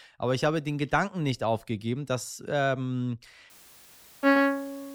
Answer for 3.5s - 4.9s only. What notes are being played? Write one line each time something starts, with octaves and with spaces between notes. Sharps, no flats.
C#4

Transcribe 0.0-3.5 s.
Aber ich habe den Gedanken nicht aufgegeben, dass, ähm,